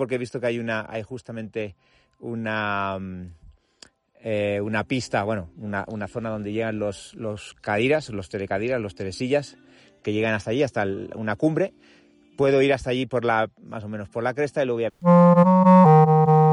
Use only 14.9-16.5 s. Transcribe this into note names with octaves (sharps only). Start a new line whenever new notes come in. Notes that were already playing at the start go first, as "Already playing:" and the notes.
F3
F3
F#3
F#3
D#3
D#3
D#3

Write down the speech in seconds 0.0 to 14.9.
porque he visto que hay una, hay justamente una, mm, eh, una pista, bueno, una, una, zona donde llegan los, los cadiras, los telecadiras, los telesillas, que llegan hasta allí, hasta una cumbre. Puedo ir hasta allí por la, más o menos por la cresta y luego ya